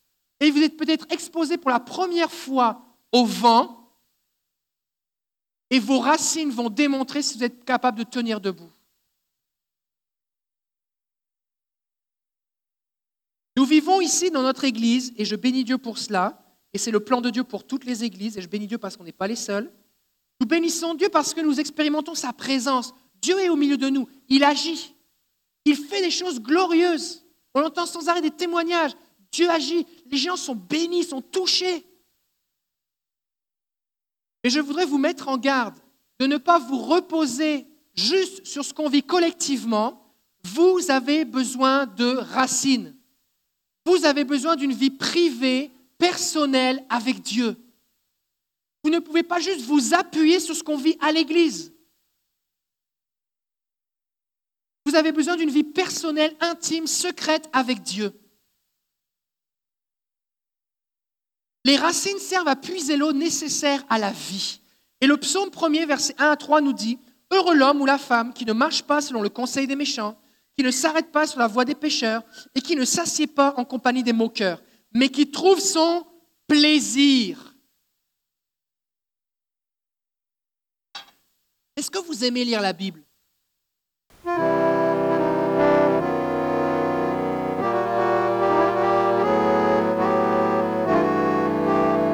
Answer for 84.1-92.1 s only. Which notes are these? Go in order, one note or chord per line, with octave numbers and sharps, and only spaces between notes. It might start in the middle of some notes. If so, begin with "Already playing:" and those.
F4
C3 E3 G3 E4
E4
D#4
D4
F#2 D#3 F#3 B3 F4
A#2 G3 A#3 G4
F#4
F4
F#4
G4
D#4
E4
F4
F#4
G4
G4
A2 F#3 B3 G#4
F#4
G4
G2 E3 A3 F#4
F4
F#4
G4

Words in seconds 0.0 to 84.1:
Et vous êtes peut-être exposé pour la première fois au vent. Et vos racines vont démontrer si vous êtes capable de tenir debout. Nous vivons ici dans notre Église, et je bénis Dieu pour cela, et c'est le plan de Dieu pour toutes les Églises, et je bénis Dieu parce qu'on n'est pas les seuls. Nous bénissons Dieu parce que nous expérimentons sa présence. Dieu est au milieu de nous, il agit, il fait des choses glorieuses. On entend sans arrêt des témoignages. Dieu agit, les gens sont bénis, sont touchés. Et je voudrais vous mettre en garde de ne pas vous reposer juste sur ce qu'on vit collectivement. Vous avez besoin de racines. Vous avez besoin d'une vie privée, personnelle avec Dieu. Vous ne pouvez pas juste vous appuyer sur ce qu'on vit à l'Église. Vous avez besoin d'une vie personnelle, intime, secrète avec Dieu. Les racines servent à puiser l'eau nécessaire à la vie. Et le psaume 1er, verset 1 à 3 nous dit, Heureux l'homme ou la femme qui ne marche pas selon le conseil des méchants, qui ne s'arrête pas sur la voie des pécheurs et qui ne s'assied pas en compagnie des moqueurs, mais qui trouve son plaisir. Est-ce que vous aimez lire la Bible?